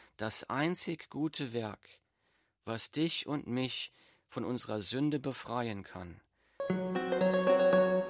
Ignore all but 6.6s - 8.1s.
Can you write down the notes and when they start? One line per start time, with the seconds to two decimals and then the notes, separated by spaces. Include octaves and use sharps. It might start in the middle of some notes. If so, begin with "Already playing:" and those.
Already playing: C#5
6.70 F#3
6.95 C4 F#4
7.12 C5
7.21 F#3 C#5
7.33 C#5
7.47 C4 F#4 C#5
7.59 C#5
7.73 F#3 C#5